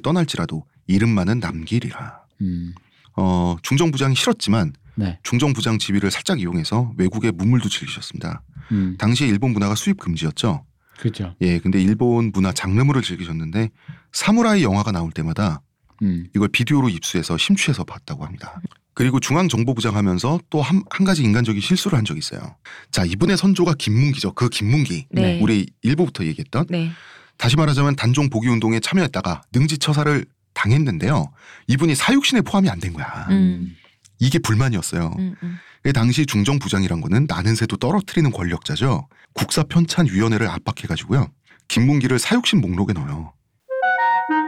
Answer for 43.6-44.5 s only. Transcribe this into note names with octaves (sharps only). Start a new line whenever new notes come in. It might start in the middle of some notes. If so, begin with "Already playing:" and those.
C5
F#5
A#5
D#4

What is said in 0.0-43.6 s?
떠날지라도 이름만은 남기리라. 음. 어, 중정부장이 싫었지만 네. 중정부장 지위를 살짝 이용해서 외국의 문물도 즐기셨습니다. 음. 당시에 일본 문화가 수입 금지였죠. 그죠. 예, 근데 일본 문화 장르물을 즐기셨는데 사무라이 영화가 나올 때마다 음. 이걸 비디오로 입수해서 심취해서 봤다고 합니다. 그리고 중앙정보부장 하면서 또한 한 가지 인간적인 실수를 한 적이 있어요. 자, 이분의 선조가 김문기죠. 그 김문기. 네. 우리 일부부터 얘기했던. 네. 다시 말하자면 단종 복위운동에 참여했다가 능지 처사를 당했는데요. 이분이 사육신에 포함이 안된 거야. 음. 이게 불만이었어요. 음. 음. 그 당시 중정부장이란 거는 나는 새도 떨어뜨리는 권력자죠. 국사편찬위원회를 압박해가지고요. 김문기를 사육신 목록에 넣어요.